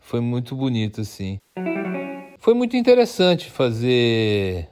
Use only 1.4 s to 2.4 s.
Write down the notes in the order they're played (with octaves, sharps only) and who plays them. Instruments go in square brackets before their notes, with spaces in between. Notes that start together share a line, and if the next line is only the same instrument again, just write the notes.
[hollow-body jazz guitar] F#3
E4
G3
F#3
C#4